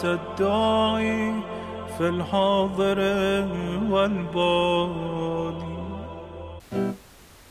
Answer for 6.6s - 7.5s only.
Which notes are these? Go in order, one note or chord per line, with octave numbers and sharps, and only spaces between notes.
B2 G3 B3 E4 G4